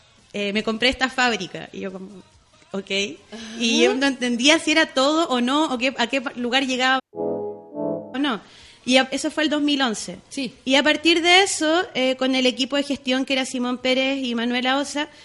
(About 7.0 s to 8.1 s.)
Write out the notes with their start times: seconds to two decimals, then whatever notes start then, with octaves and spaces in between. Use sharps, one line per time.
7.16 G#2 E3 B3 D4 G#4
7.73 G#2 E3 A3 D4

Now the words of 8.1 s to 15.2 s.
o no. Y a- eso fue el 2011. Sí. Y a partir de eso, eh, con el equipo de gestión que era Simón Pérez y Manuela Osa,